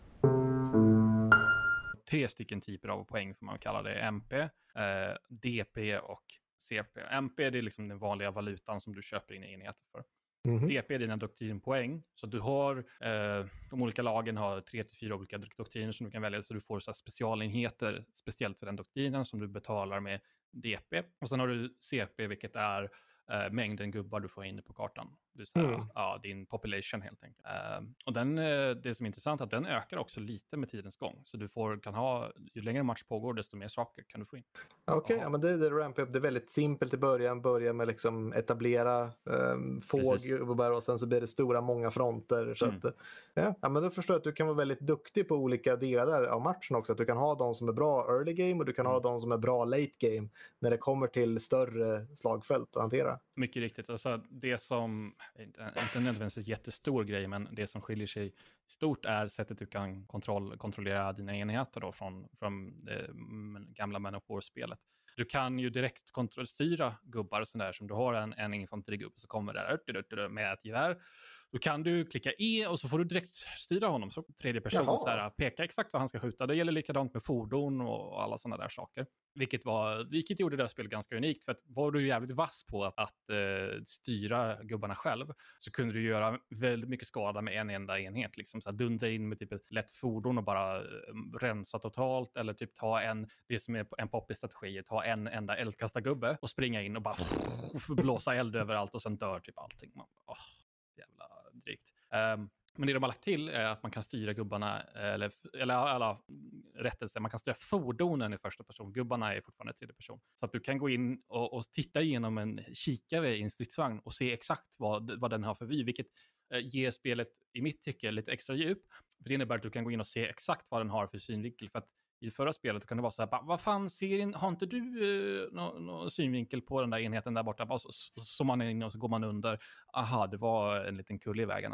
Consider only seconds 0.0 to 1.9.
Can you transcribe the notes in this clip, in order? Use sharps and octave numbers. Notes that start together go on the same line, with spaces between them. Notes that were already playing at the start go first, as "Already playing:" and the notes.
C3
A2
F6